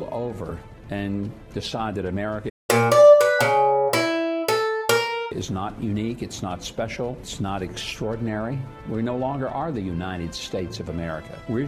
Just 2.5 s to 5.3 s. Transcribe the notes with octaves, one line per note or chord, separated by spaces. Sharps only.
A#2
D5
B4
C#3
E4
A4
A#4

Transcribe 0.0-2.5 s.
over and decide that America